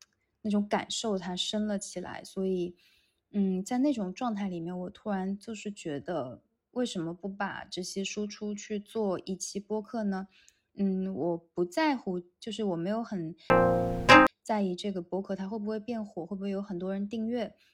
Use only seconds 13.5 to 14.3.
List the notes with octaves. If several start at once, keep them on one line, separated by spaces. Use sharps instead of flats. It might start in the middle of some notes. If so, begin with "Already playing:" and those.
Already playing: A#2 F3 C4
G#3 C4 D#4